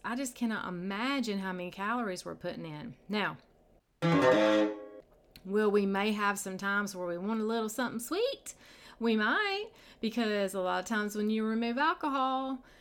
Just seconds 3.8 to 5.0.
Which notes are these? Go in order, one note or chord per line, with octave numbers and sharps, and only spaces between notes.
E3
F#2
B2
G#2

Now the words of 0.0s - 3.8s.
I just cannot imagine how many calories we're putting in. Now,